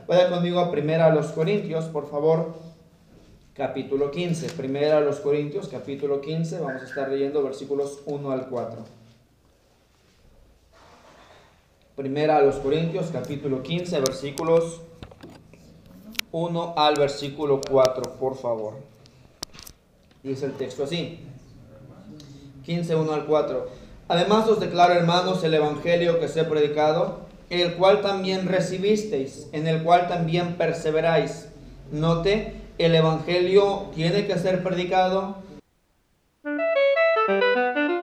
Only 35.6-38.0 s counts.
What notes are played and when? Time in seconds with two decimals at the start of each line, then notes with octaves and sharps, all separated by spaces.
36.46 D4
36.59 E5
36.76 C#5
36.96 E5
37.16 A4
37.28 G3
37.41 B4
37.55 B3
37.75 D4
37.88 F4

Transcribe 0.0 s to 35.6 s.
Vaya conmigo a primera a los Corintios, por favor, capítulo 15. Primera a los Corintios, capítulo 15, vamos a estar leyendo versículos 1 al 4. Primera a los Corintios, capítulo 15, versículos 1 al versículo 4, por favor. Dice el texto así. 15, 1 al 4. Además os declaro, hermanos, el Evangelio que os he predicado, el cual también recibisteis, en el cual también perseveráis. Note, el Evangelio tiene que ser predicado,